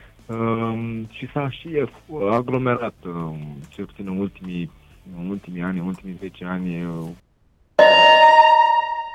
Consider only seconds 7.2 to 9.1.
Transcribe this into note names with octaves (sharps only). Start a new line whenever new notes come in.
D#5 A#5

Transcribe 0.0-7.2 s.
Uh, și s-a și aglomerat, uh, cel puțin în ultimii în ultimii ani, în ultimii 10 ani, e o,